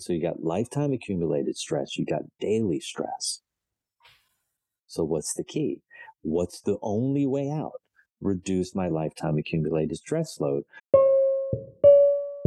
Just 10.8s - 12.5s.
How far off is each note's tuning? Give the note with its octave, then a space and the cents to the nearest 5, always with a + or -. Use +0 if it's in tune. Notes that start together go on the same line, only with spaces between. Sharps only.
C#5 -45
C#5 +45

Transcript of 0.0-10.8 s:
So you got lifetime accumulated stress, you got daily stress. So what's the key? What's the only way out? Reduce my lifetime accumulated stress load